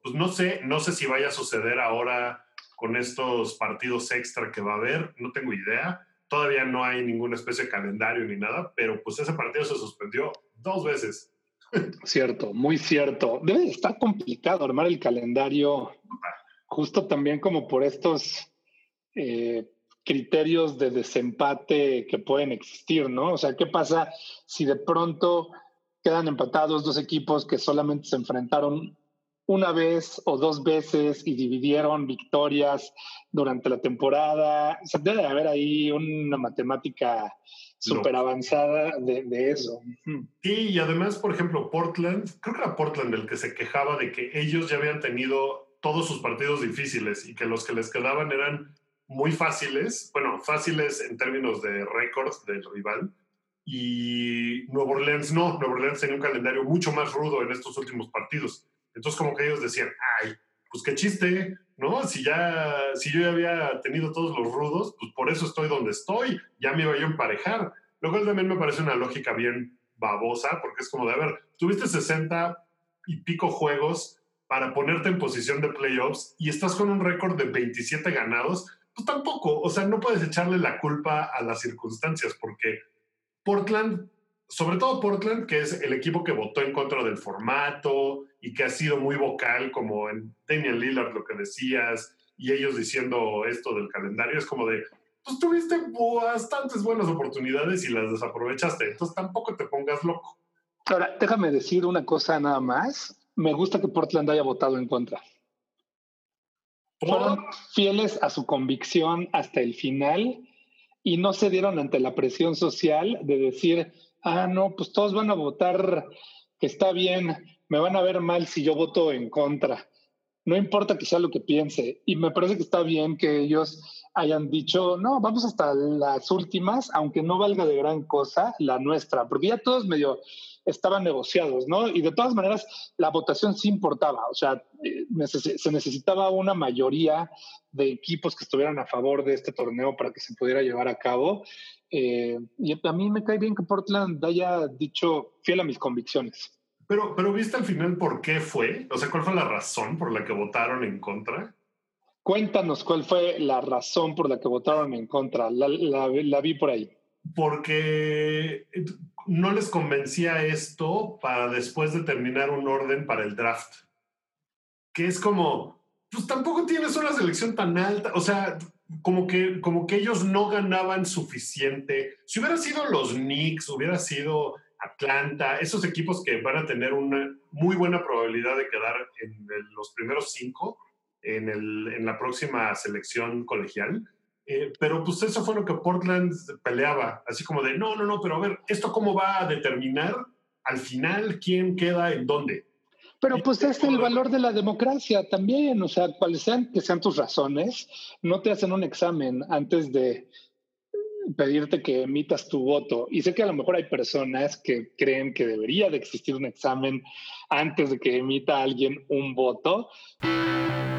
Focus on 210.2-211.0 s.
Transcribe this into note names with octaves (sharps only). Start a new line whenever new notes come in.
C3 E4
C3
C3